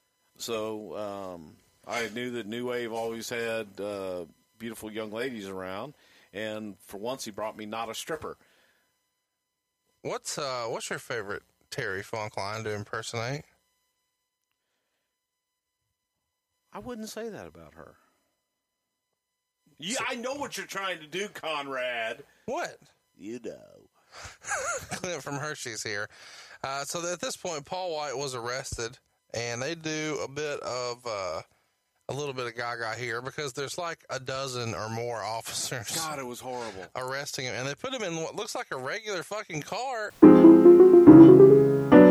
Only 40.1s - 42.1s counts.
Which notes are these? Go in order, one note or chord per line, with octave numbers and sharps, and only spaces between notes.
F3 G#3 C4 D#4
E4
F4
F#4
F4
C#3 E3 G#3 D#4
E4
F#4
G4
G#4
F#3 B3 D4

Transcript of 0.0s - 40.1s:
So um, I knew that New Wave always had uh, beautiful young ladies around, and for once he brought me not a stripper. What's uh what's your favorite Terry Funk line to impersonate? I wouldn't say that about her. Yeah, I know what you're trying to do, Conrad. What? You know. Clint from Hershey's here. Uh, so at this point, Paul White was arrested, and they do a bit of uh, a little bit of gaga here because there's like a dozen or more officers God, it was horrible. arresting him, and they put him in what looks like a regular fucking car.